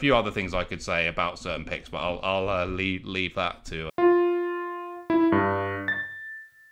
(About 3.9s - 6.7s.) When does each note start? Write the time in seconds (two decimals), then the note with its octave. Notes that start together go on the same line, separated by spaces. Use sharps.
3.98 F4
5.10 E4
5.32 G2
5.88 A6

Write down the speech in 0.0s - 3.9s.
few other things I could say about certain picks, but I'll I'll uh, leave leave that to